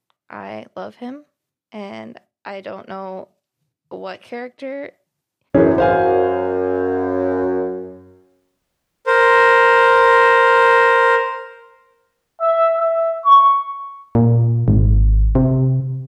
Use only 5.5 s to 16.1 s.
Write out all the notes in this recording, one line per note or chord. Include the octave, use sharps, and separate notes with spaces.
F#2 E3 C#4 G#4
C5 F5 G#5
A#4 C5
E5
E5
C#6
A#2
G#1
C3